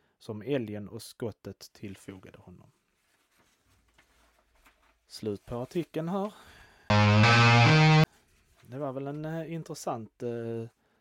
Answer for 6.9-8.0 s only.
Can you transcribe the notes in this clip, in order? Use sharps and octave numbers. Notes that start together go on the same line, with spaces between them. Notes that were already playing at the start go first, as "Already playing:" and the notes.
Already playing: G#2
A#2
D#3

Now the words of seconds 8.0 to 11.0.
Det var väl en eh, intressant eh,